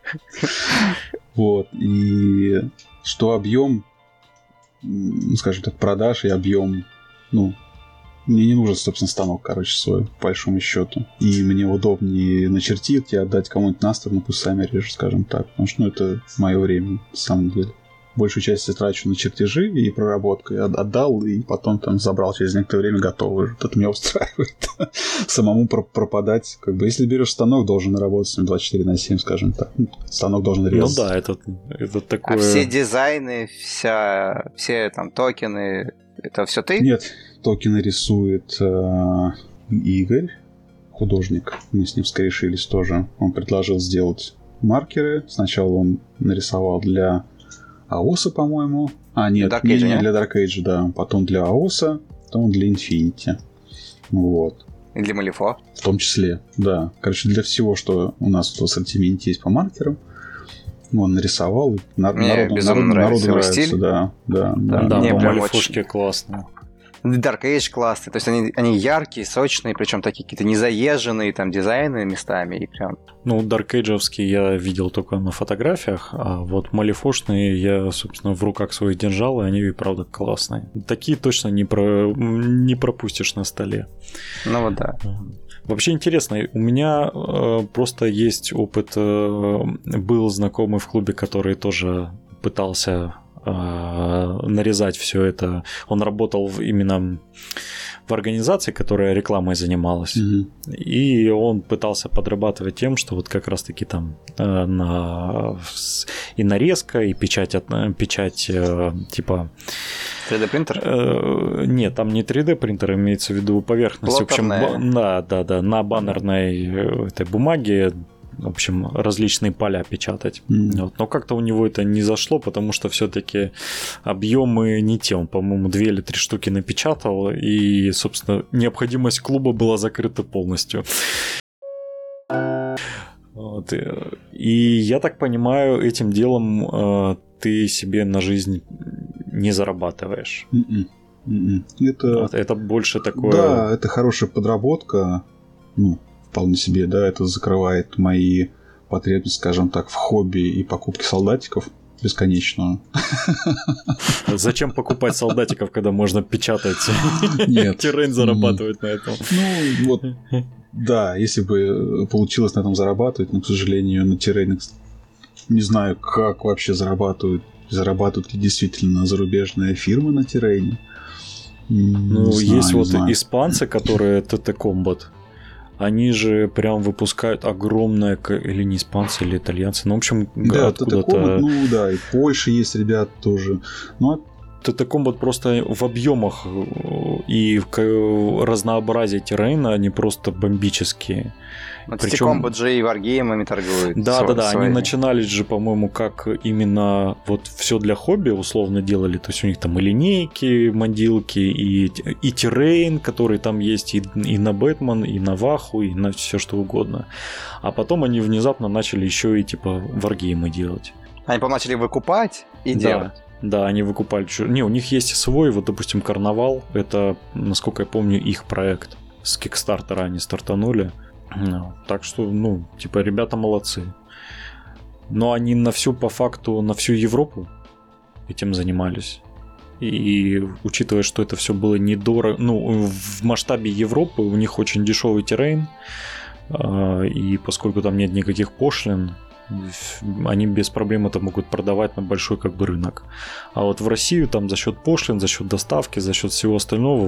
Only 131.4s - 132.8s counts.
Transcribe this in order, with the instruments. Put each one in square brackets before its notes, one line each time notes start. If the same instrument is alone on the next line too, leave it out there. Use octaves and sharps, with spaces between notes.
[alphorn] C#5
[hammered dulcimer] C3 F#5 [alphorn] E4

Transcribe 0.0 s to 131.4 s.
Вот, и что объем, скажем так, продаж и объем, ну, мне не нужен, собственно, станок, короче, свой, по большому счету. И мне удобнее начертить и отдать кому-нибудь на сторону, пусть сами режут, скажем так. Потому что, ну, это мое время, на самом деле большую часть я трачу на чертежи и проработку. Я отдал и потом там забрал через некоторое время готовый. Это меня устраивает. Самому пропадать. Как бы, если берешь станок, должен работать с ним 24 на 7, скажем так. Ну, станок должен резать. Ну да, это, это такое... А все дизайны, вся, все там токены, это все ты? Нет, токены рисует э, Игорь, художник. Мы с ним скорешились тоже. Он предложил сделать маркеры. Сначала он нарисовал для АОСа, по-моему. А, нет, Dark Age, не, не для Dark Age, да. Потом для АОСа, потом для Infinity. Вот. И для Малифо? В том числе, да. Короче, для всего, что у нас в ассортименте есть по маркерам, он нарисовал. Нар- Мне народу, безумно народу, нравится, народу нравится стиль. Да, да, да. Да, да, Мне по Малифошке очень... классно. Dark Age классный, то есть они, они яркие, сочные, причем такие какие-то незаезженные там дизайны местами и прям. Ну, Dark Age я видел только на фотографиях, а вот малифошные я, собственно, в руках своих держал, и они, правда, классные. Такие точно не, про... не пропустишь на столе. Ну вот да. Вообще интересно, у меня э, просто есть опыт, э, был знакомый в клубе, который тоже пытался нарезать все это. Он работал в, именно в организации, которая рекламой занималась. Mm-hmm. И он пытался подрабатывать тем, что вот как раз-таки там э, на, и нарезка, и печать, печать э, типа... 3D принтер? Э, нет, там не 3D принтер, имеется в виду поверхность. Плоттерная. В общем, да, да, да, на баннерной этой бумаге в общем, различные поля печатать. Mm. Вот. Но как-то у него это не зашло, потому что все-таки объемы не те. Он, по-моему, две или три штуки напечатал, и, собственно, необходимость клуба была закрыта полностью.